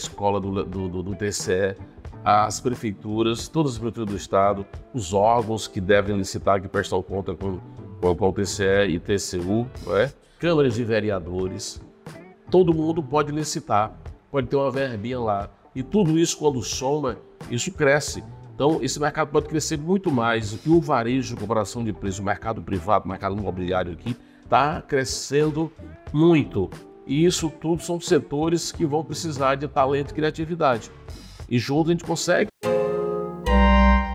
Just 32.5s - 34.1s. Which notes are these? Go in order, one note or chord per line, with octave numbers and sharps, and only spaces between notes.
D#2 F3 G#4 C5
B1 G3 B4 G5 A#5 C6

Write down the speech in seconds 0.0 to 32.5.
escola do, do, do, TCE, as prefeituras, todas as prefeituras do Estado, os órgãos que devem licitar, que prestam conta com, com, com o TCE e TCU, é? câmaras de vereadores, todo mundo pode licitar, pode ter uma verbinha lá. E tudo isso, quando soma, isso cresce. Então, esse mercado pode crescer muito mais do que o varejo, comparação de preço, o mercado privado, o mercado imobiliário aqui, está crescendo muito. E isso tudo são setores que vão precisar de talento e criatividade. E junto a gente consegue